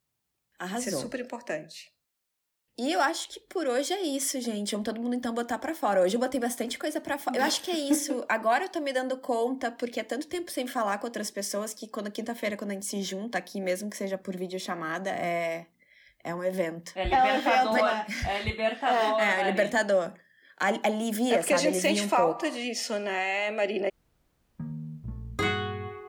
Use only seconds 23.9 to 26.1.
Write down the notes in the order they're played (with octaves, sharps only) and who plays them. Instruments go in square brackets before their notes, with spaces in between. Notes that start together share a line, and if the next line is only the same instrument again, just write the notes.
[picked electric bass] D#3 A#3
A#1 A3
[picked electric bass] G2 A#2 G3 [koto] F#4 G#4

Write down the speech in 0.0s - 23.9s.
é Arrasou. super importante. E eu acho que por hoje é isso, gente. Vamos todo mundo então botar pra fora. Hoje eu botei bastante coisa pra fora. Eu acho que é isso. Agora eu tô me dando conta, porque é tanto tempo sem falar com outras pessoas que quando quinta-feira, quando a gente se junta aqui, mesmo que seja por videochamada, é, é um evento. É evento, libertador. né? É libertador. É, né? libertador. Ali- Alivia, É porque a sabe? gente Alivia sente um falta pouco. disso, né, Marina?